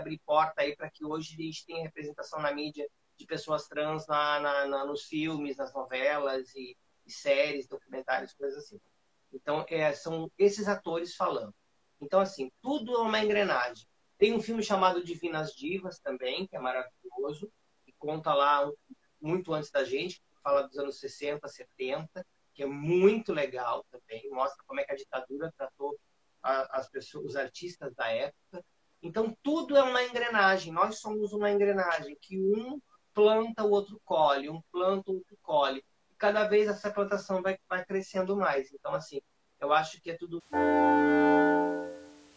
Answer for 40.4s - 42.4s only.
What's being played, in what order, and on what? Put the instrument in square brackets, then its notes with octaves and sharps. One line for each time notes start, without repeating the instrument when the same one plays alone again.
[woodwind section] F2 D4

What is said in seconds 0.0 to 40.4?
abrir porta aí para que hoje a gente tenha representação na mídia de pessoas trans na, na, na nos filmes, nas novelas e, e, séries, documentários, coisas assim. Então, é, são esses atores falando. Então, assim, tudo é uma engrenagem. Tem um filme chamado Divinas Divas também, que é maravilhoso, que conta lá muito antes da gente, fala dos anos 60, 70, que é muito legal também, mostra como é que a ditadura tratou as pessoas, os artistas da época. Então, tudo é uma engrenagem. Nós somos uma engrenagem que um planta, o outro colhe, um planta, o outro colhe. E cada vez essa plantação vai, vai crescendo mais. Então, assim, eu acho que é tudo